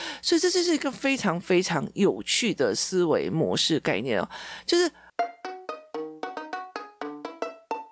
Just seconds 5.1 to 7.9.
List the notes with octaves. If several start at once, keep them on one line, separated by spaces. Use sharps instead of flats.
F5
F#4
D#5
D#3
F#4
D#4
F#4
G#4
D3
E4
E5
A5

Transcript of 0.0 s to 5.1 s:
所以这就是一个非常非常有趣的思维模式概念哦，就是。